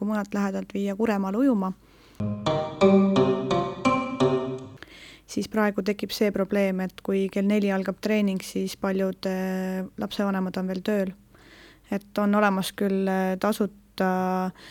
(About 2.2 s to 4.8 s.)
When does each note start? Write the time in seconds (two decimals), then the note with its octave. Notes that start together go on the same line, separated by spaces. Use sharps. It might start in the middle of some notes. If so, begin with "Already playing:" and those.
Already playing: G#2
2.47 D#3
2.81 G3
3.16 C3
3.51 F3
3.85 C4
4.20 C3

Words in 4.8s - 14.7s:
siis praegu tekib see probleem, et kui kell neli algab treening, siis paljud eh, lapsevanemad on veel tööl. et on olemas küll eh, tasuta